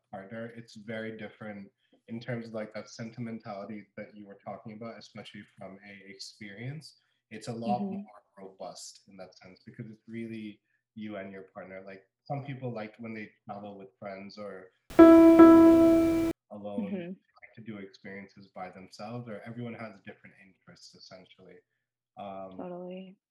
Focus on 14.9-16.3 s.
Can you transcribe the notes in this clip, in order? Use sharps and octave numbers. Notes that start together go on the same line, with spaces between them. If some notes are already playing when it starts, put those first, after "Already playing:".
E4
E4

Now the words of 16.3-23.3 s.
alone, Mhm, like to do experiences by themselves, or everyone has different interests essentially. Um, Totally.